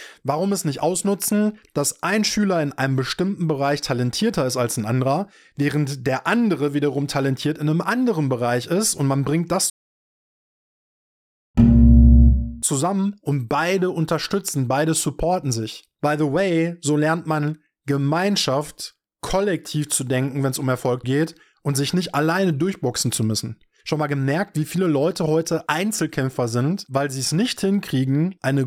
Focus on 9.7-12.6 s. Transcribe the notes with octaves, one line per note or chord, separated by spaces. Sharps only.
C2 A#2